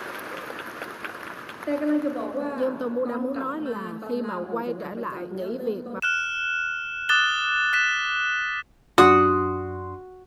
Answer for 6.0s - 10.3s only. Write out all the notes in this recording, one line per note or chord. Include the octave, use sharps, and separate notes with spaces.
F6 F#6 E7
D6 D#6 F#6 A6 E7 G7
F#6 B6 E7
F#2 D4 F#4 C6 D#6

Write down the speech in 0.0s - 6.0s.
nhưng tôi muốn đang muốn nói là khi mà quay trở lại nghỉ việc và